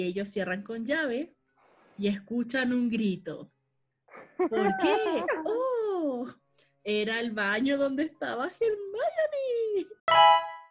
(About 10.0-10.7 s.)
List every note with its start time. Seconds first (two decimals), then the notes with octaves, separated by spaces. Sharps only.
10.08 E5
10.11 B5
10.15 G#5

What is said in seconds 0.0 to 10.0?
ellos cierran con llave y escuchan un grito. ¿Por qué? ¡Oh! Era el baño donde estaba Hermione.